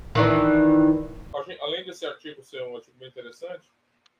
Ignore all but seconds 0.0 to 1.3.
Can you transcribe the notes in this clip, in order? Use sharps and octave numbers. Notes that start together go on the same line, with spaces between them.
D#3 E3 D4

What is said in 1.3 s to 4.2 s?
além desse artigo ser um artigo bem interessante,